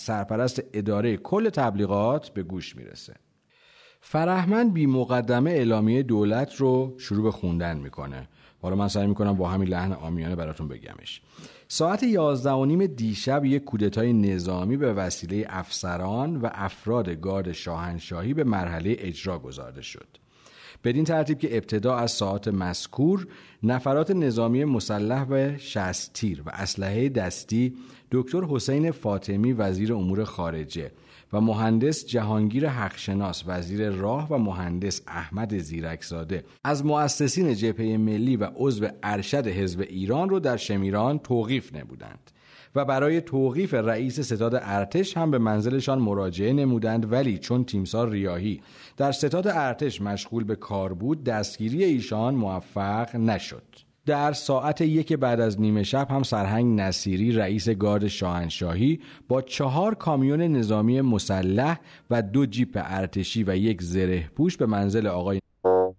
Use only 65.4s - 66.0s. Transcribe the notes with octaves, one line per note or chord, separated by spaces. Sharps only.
F#2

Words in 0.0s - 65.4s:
سرپرست اداره کل تبلیغات به گوش می‌رسه. فرهمند بی مقدمه اعلامیه دولت رو شروع به خوندن می‌کنه. حالا من سعی می‌کنم با همین لحن آمیانه براتون بگمش. ساعت یازده و نیم دیشب یک کودتای نظامی به وسیله افسران و افراد گارد شاهنشاهی به مرحله اجرا گذارده شد. بدین ترتیب که ابتدا از ساعت مذکور نفرات نظامی مسلح به شست تیر و اسلحه دستی دکتر حسین فاطمی وزیر امور خارجه و مهندس جهانگیر حقشناس وزیر راه و مهندس احمد زیرکزاده. از مؤسسین جبهه ملی و عضو ارشد حزب ایران رو در شمیران توقیف نمودند و برای توقیف رئیس ستاد ارتش هم به منزلشان مراجعه نمودند ولی چون تیمسار ریاهی در ستاد ارتش مشغول به کار بود دستگیری ایشان موفق نشد. در ساعت یک بعد از نیمه شب هم سرهنگ نصیری رئیس گارد شاهنشاهی با چهار کامیون نظامی مسلح و دو جیپ ارتشی و یک زره پوش به منزل آقای